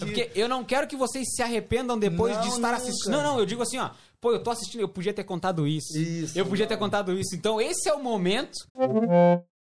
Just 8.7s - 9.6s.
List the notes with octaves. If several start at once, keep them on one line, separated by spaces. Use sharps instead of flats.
C4
C3
A3
A#3
F3